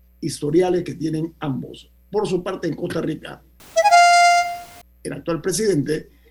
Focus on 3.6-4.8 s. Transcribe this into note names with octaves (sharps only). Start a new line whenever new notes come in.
E5
G#5
F5